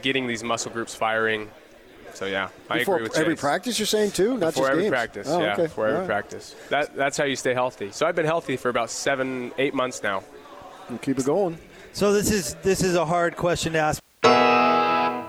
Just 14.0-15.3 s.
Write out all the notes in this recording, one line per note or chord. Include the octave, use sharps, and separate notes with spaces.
B2 E4 F#4 G#4 A#4 E5